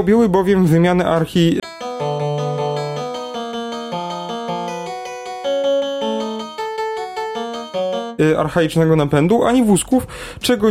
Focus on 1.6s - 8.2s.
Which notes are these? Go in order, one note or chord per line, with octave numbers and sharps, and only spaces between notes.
E4
B3
D3
D3
B3
D3
E4
B3
D#4
A#3
A#3
D#4
F3
D#4
A#3
F3
B4
F#4
B4
F#4
C#4
C#4
C#4
A3
D#4
D#4
A4
A4
F#4
A4
A#3
D#4
F#3
A#3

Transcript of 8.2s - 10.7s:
y, archaicznego napędu ani wózków, czego